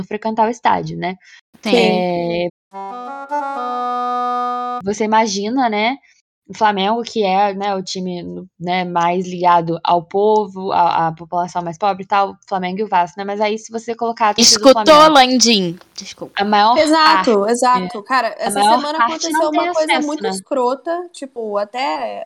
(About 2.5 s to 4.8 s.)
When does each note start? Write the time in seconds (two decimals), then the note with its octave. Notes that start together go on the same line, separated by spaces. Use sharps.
2.73 G3
2.90 B3
3.06 C#4
3.31 D4
3.40 C#4
3.56 B3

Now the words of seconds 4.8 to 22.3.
você imagina, né? o Flamengo, que é né, o time né, mais ligado ao povo, à, à, população mais pobre e tal, Flamengo e o Vasco, né? Mas aí, se você colocar. Escutou, Landim? Desculpa. A maior Exato, parte, exato. É. Cara, essa semana aconteceu uma coisa acesso, muito né? escrota. Tipo, até